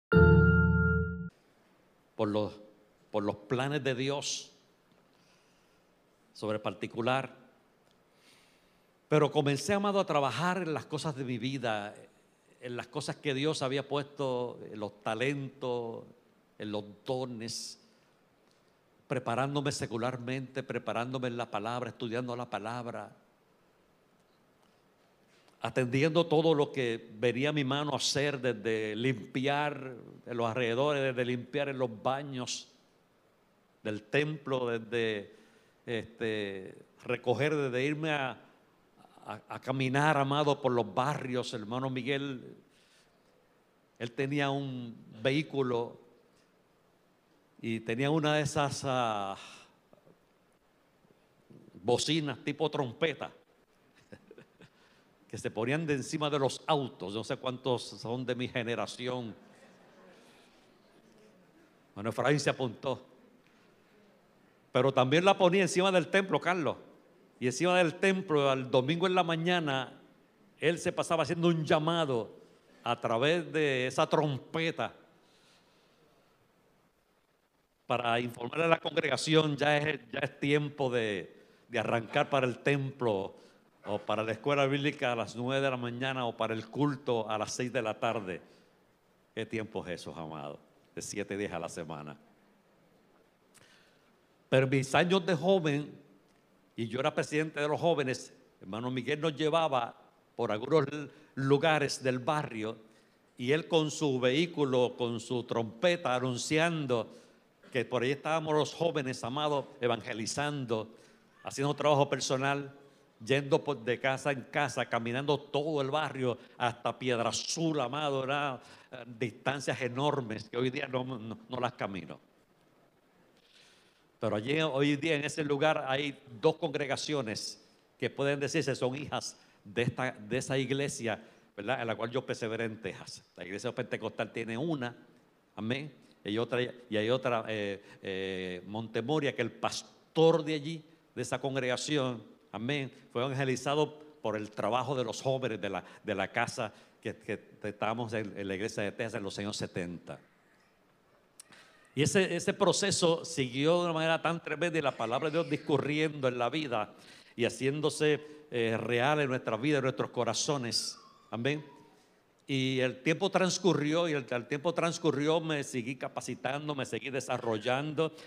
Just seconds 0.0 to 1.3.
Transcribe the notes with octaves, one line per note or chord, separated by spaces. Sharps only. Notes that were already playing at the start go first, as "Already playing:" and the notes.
E2 A#2 D#3 F3 A4 F6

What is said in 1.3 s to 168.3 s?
por los, por los planes de Dios sobre particular. Pero comencé, amado, a trabajar en las cosas de mi vida, en las cosas que Dios había puesto, en los talentos, en los dones, preparándome secularmente, preparándome en la palabra, estudiando la palabra, atendiendo todo lo que venía mi mano a hacer, desde limpiar en los alrededores, desde limpiar en los baños del templo, desde este, recoger, desde irme a, a, caminar, amado, por los barrios. Hermano Miguel, él tenía un vehículo y tenía una de esas ah, bocinas tipo trompeta que se ponían de encima de los autos. No sé cuántos son de mi generación. Bueno, Efraín se apuntó. Pero también la ponía encima del templo, Carlos. Y encima del templo, al domingo en la mañana, él se pasaba haciendo un llamado a través de esa trompeta para informar a la congregación, ya es, ya es tiempo de, de arrancar para el templo o para la escuela bíblica a las 9 de la mañana o para el culto a las 6 de la tarde. ¿Qué tiempo es eso, amado? De siete días a la semana. Pero mis años de joven, y yo era presidente de los jóvenes, hermano Miguel nos llevaba por algunos lugares del barrio y él con su vehículo, con su trompeta, anunciando que por ahí estábamos los jóvenes, amados, evangelizando, haciendo trabajo personal yendo de casa en casa, caminando todo el barrio hasta Piedra Azul, amado, eh, distancias enormes que hoy día no, las camino. Pero allí hoy día en ese lugar hay dos congregaciones que pueden decirse son hijas de, esta, de esa iglesia, ¿verdad? En la cual yo perseveré en Texas. La iglesia pentecostal tiene una, amén. Y otra, y hay otra eh, eh, Montemoria, que el pastor de allí, de esa congregación, Amén. Fue evangelizado por el trabajo de los jóvenes de la, de la casa que, que estábamos en, la iglesia de Texas en los años 70. Y ese, ese proceso siguió de una manera tan tremenda y la palabra de Dios discurriendo en la vida y haciéndose eh, real en nuestra vida, en nuestros corazones. Amén. Y el tiempo transcurrió y el, el, tiempo transcurrió, me seguí capacitando, me seguí desarrollando.